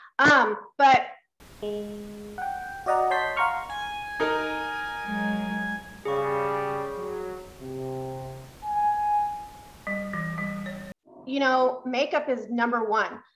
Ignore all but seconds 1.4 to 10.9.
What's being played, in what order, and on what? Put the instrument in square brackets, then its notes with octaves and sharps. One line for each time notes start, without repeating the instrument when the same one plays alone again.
[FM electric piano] G#3
F#5 G5
F#4 D5 D#5 F#5 A#5
C#5 D#5 A5 C6 G6 B6
F5 F#5 A#5 C6 C#6 F6
[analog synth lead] G#5
[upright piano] D#4 A#4
[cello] F#3 G#3
[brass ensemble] C#3 G3 [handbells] G#4 C#6
[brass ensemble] F#3
C3
G#5
[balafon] G3
E3
G3
C#5